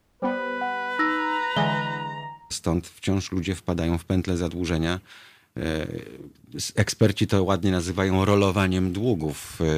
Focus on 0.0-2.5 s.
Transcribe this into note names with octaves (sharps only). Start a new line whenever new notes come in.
G3 B3 B4 C5
F#5
D#4 A#5 E6 A#6
D3 E3 G#3 G7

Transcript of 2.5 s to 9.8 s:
Stąd wciąż ludzie wpadają w pętle zadłużenia. Eksperci to ładnie nazywają rolowaniem długów.